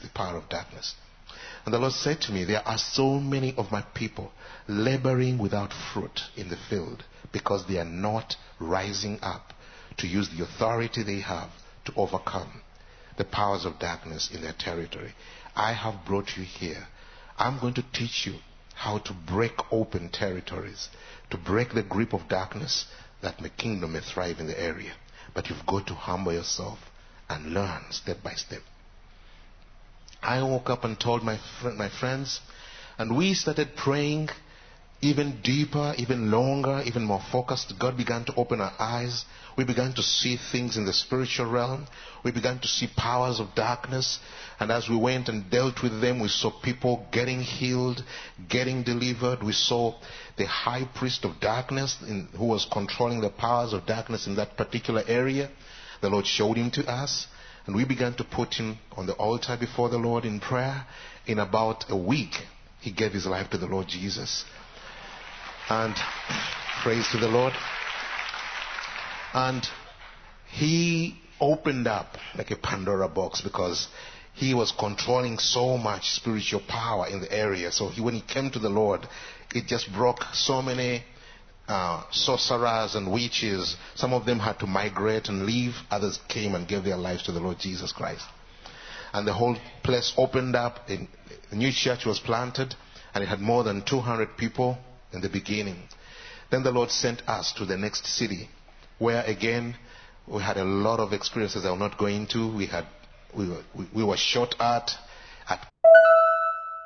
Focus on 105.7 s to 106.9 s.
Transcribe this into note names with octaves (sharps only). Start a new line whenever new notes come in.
E5
F#6
E6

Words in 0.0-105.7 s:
the power of darkness. And the Lord said to me, There are so many of my people laboring without fruit in the field because they are not rising up to use the authority they have to overcome the powers of darkness in their territory. I have brought you here. I'm going to teach you how to break open territories, to break the grip of darkness that the kingdom may thrive in the area. But you've got to humble yourself and learn step by step. I woke up and told my, fr- my friends, and we started praying even deeper, even longer, even more focused. God began to open our eyes. We began to see things in the spiritual realm. We began to see powers of darkness. And as we went and dealt with them, we saw people getting healed, getting delivered. We saw the high priest of darkness in, who was controlling the powers of darkness in that particular area. The Lord showed him to us. And we began to put him on the altar before the Lord in prayer. In about a week, he gave his life to the Lord Jesus. And praise to the Lord. And he opened up like a Pandora box because he was controlling so much spiritual power in the area. So he, when he came to the Lord, it just broke so many uh, sorcerers and witches. Some of them had to migrate and leave. Others came and gave their lives to the Lord Jesus Christ. And the whole place opened up. A new church was planted, and it had more than 200 people in the beginning. Then the Lord sent us to the next city, where again we had a lot of experiences I'm not going into. We had we were, we, we were shot at at